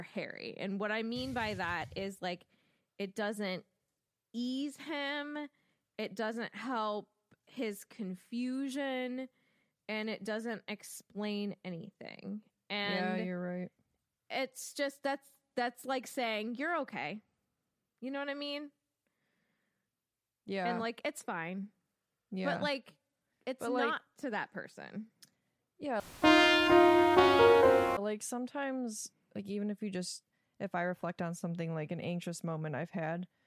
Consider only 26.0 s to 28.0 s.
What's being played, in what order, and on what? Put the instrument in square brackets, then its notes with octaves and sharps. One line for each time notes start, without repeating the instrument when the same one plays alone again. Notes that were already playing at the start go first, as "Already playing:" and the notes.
[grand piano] D#4 [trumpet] F4
[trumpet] D#4 [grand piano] F4
[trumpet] C#4 [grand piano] F#4
[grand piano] A#4
[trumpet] C4 [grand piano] C5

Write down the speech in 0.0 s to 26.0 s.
Harry. And what I mean by that is like it doesn't ease him, it doesn't help his confusion, and it doesn't explain anything. And yeah, you're right. It's just that's that's like saying you're okay. You know what I mean? Yeah. And like it's fine. yeah. But like it's But, like- not to that person. Yeah,